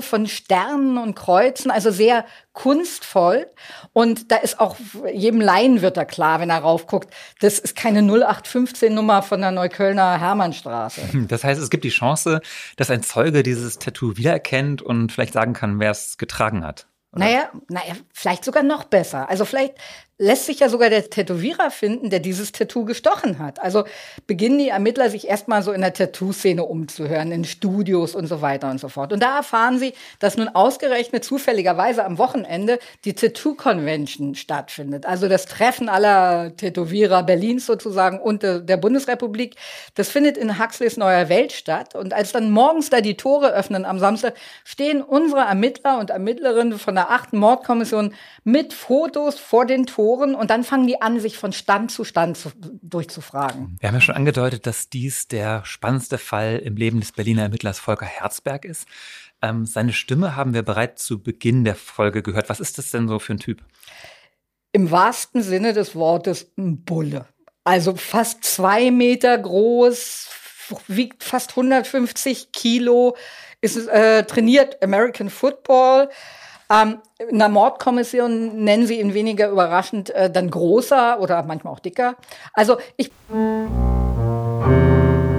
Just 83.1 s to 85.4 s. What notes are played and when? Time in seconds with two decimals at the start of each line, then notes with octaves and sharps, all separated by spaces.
83.32 A3
83.72 B1
84.19 A#2
84.60 E2 C3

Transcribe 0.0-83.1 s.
von Sternen und Kreuzen, also sehr kunstvoll. Und da ist auch jedem Laien wird da klar, wenn er raufguckt, das ist keine 0815-Nummer von der Neuköllner Hermannstraße. Das heißt, es gibt die Chance, dass ein Zeuge dieses Tattoo wiedererkennt und vielleicht sagen kann, wer es getragen hat. Oder? Naja, naja, vielleicht sogar noch besser. Also vielleicht lässt sich ja sogar der Tätowierer finden, der dieses Tattoo gestochen hat. Also beginnen die Ermittler sich erstmal so in der Tattoo-Szene umzuhören, in Studios und so weiter und so fort. Und da erfahren sie, dass nun ausgerechnet zufälligerweise am Wochenende die Tattoo-Convention stattfindet. Also das Treffen aller Tätowierer Berlins sozusagen und der Bundesrepublik. Das findet in Huxleys Neuer Welt statt. Und als dann morgens da die Tore öffnen am Samstag, stehen unsere Ermittler und Ermittlerinnen von der achten Mordkommission mit Fotos vor den Toren Autoren und dann fangen die an, sich von Stand zu Stand zu, durchzufragen. Wir haben ja schon angedeutet, dass dies der spannendste Fall im Leben des Berliner Ermittlers Volker Herzberg ist. Ähm, seine Stimme haben wir bereits zu Beginn der Folge gehört. Was ist das denn so für ein Typ? Im wahrsten Sinne des Wortes ein Bulle. Also fast zwei Meter groß, wiegt fast 150 Kilo, ist äh, trainiert American Football ähm, in der Mordkommission nennen sie ihn weniger überraschend äh, dann großer oder manchmal auch dicker. Also ich